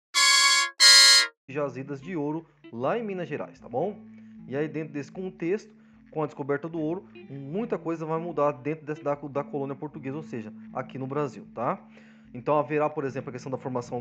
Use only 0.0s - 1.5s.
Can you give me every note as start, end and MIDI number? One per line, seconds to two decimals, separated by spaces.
0.15 0.64 65
0.15 0.64 73
0.15 0.64 84
0.15 0.64 85
0.81 1.21 64
0.81 1.21 70
0.81 1.21 73
0.81 1.21 75
0.81 1.21 83
0.81 1.21 84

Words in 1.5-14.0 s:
jazidas de ouro lá em Minas Gerais, tá bom? E aí dentro desse contexto, com a descoberta do ouro, muita coisa vai mudar dentro dessa, da, da colônia portuguesa, ou seja, aqui no Brasil, tá? Então haverá, por exemplo, a questão da formação